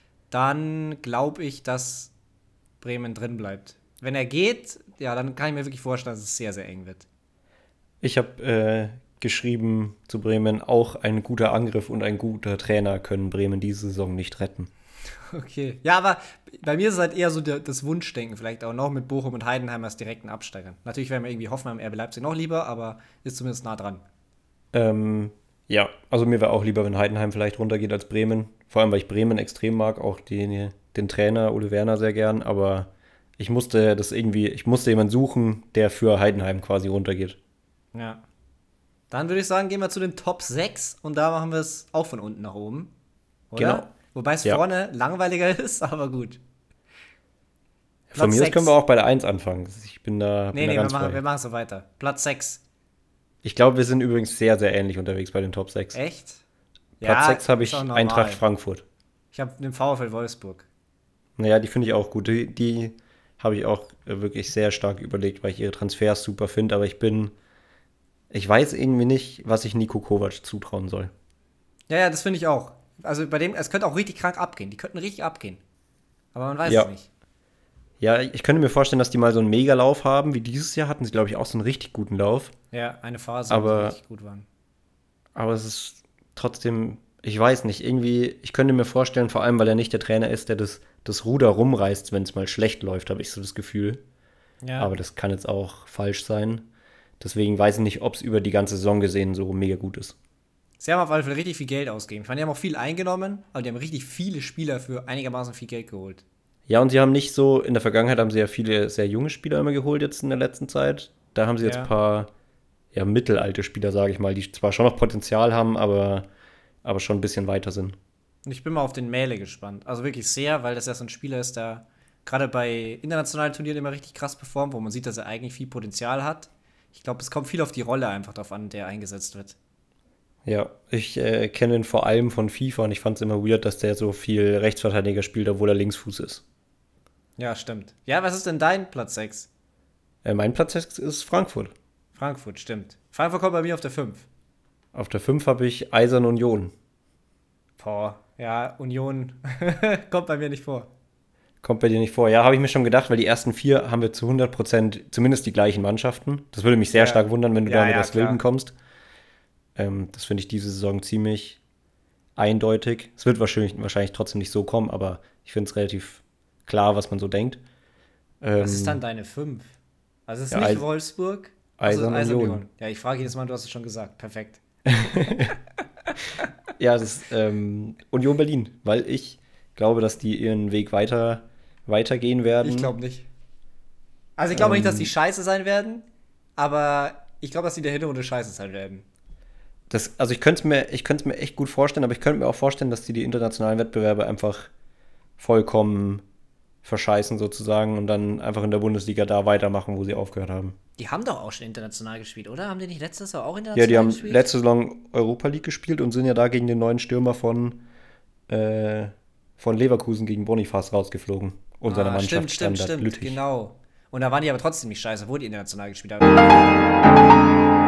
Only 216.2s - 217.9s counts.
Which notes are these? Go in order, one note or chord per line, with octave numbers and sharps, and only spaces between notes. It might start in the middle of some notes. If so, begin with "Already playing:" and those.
Already playing: F2 D#3 G3 A#3 G#5
F5
G#5
F2 D3 G#3 G5
G#5
A#5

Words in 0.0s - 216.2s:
dann glaube ich, dass Bremen drin bleibt. Wenn er geht, ja, dann kann ich mir wirklich vorstellen, dass es sehr, sehr eng wird. Ich habe äh, geschrieben zu Bremen, auch ein guter Angriff und ein guter Trainer können Bremen diese Saison nicht retten. Okay. Ja, aber bei mir ist es halt eher so der, das Wunschdenken, vielleicht auch noch mit Bochum und Heidenheim als direkten Absteigern. Natürlich wäre mir irgendwie Hoffenheim, RB Leipzig noch lieber, aber ist zumindest nah dran. Ähm, ja, also mir wäre auch lieber, wenn Heidenheim vielleicht runtergeht als Bremen. Vor allem, weil ich Bremen extrem mag, auch den, den Trainer Ole Werner sehr gern, aber ich musste das irgendwie, ich musste jemanden suchen, der für Heidenheim quasi runtergeht. Ja. Dann würde ich sagen, gehen wir zu den Top 6 und da machen wir es auch von unten nach oben. Oder? Genau. Wobei es ja. vorne langweiliger ist, aber gut. Platz von mir aus können wir auch bei der 1 anfangen. Ich bin da. Nee, bin nee, da wir, machen, wir machen so weiter. Platz 6. Ich glaube, wir sind übrigens sehr, sehr ähnlich unterwegs bei den Top 6. Echt? Platz ja, 6 habe ich Eintracht Frankfurt. Ich habe den VfL Wolfsburg. Naja, die finde ich auch gut. Die, die habe ich auch wirklich sehr stark überlegt, weil ich ihre Transfers super finde, aber ich bin ich weiß irgendwie nicht, was ich Nico Kovac zutrauen soll. Ja, ja, das finde ich auch. Also bei dem, es könnte auch richtig krank abgehen. Die könnten richtig abgehen. Aber man weiß ja. es nicht. Ja, ich könnte mir vorstellen, dass die mal so einen Megalauf haben, wie dieses Jahr hatten sie, glaube ich, auch so einen richtig guten Lauf. Ja, eine Phase, aber, wo sie richtig gut waren. Aber es ist trotzdem, ich weiß nicht, irgendwie, ich könnte mir vorstellen, vor allem, weil er nicht der Trainer ist, der das, das Ruder rumreißt, wenn es mal schlecht läuft, habe ich so das Gefühl. Ja. Aber das kann jetzt auch falsch sein. Deswegen weiß ich nicht, ob es über die ganze Saison gesehen so mega gut ist. Sie haben auf alle Fälle richtig viel Geld ausgegeben. Ich meine, die haben auch viel eingenommen, aber die haben richtig viele Spieler für einigermaßen viel Geld geholt. Ja, und sie haben nicht so, in der Vergangenheit haben sie ja viele sehr junge Spieler immer geholt jetzt in der letzten Zeit. Da haben sie jetzt ja. ein paar ja, mittelalte Spieler, sage ich mal, die zwar schon noch Potenzial haben, aber, aber schon ein bisschen weiter sind. Ich bin mal auf den Mähle gespannt. Also wirklich sehr, weil das ja so ein Spieler ist, der gerade bei internationalen Turnieren immer richtig krass performt, wo man sieht, dass er eigentlich viel Potenzial hat. Ich glaube, es kommt viel auf die Rolle einfach drauf an, der eingesetzt wird. Ja, ich äh, kenne ihn vor allem von FIFA und ich fand es immer weird, dass der so viel Rechtsverteidiger spielt, obwohl er Linksfuß ist. Ja, stimmt. Ja, was ist denn dein Platz 6? Äh, mein Platz 6 ist Frankfurt. Frankfurt, stimmt. Frankfurt kommt bei mir auf der 5. Auf der 5 habe ich Eisern Union. Boah, ja, Union kommt bei mir nicht vor. Kommt bei dir nicht vor. Ja, habe ich mir schon gedacht, weil die ersten vier haben wir zu 100 Prozent zumindest die gleichen Mannschaften. Das würde mich sehr Ja. stark wundern, wenn du Ja, da mit ja, das Wilden kommst. Ähm, das finde ich diese Saison ziemlich eindeutig. Es wird wahrscheinlich, wahrscheinlich trotzdem nicht so kommen, aber ich finde es relativ klar, was man so denkt. Ähm, Was ist dann deine 5? Also es ist ja, nicht Wolfsburg. Eisern also Union. Ja, ich frage jedes Mal, du hast es schon gesagt. Perfekt. Ja, das ist ähm, Union Berlin, weil ich glaube, dass die ihren Weg weiter weitergehen werden. Ich glaube nicht. Also ich glaube nicht, dass Ähm. die scheiße sein werden, aber ich glaube, dass die in der Hinrunde scheiße sein werden. Das, also ich könnte es mir, ich könnte es mir echt gut vorstellen, aber ich könnte mir auch vorstellen, dass die die internationalen Wettbewerbe einfach vollkommen verscheißen sozusagen und dann einfach in der Bundesliga da weitermachen, wo sie aufgehört haben. Die haben doch auch schon international gespielt, oder? Haben die nicht letztes Jahr auch Ja, international die haben gespielt? letzte Saison Europa League gespielt und sind ja da gegen den neuen Stürmer von, äh, von Leverkusen gegen Boniface rausgeflogen. Und seiner ah, Mannschaft stimmt, stimmt, Standard stimmt, Lüttich. genau. Und da waren die aber trotzdem nicht scheiße, wo die international gespielt haben.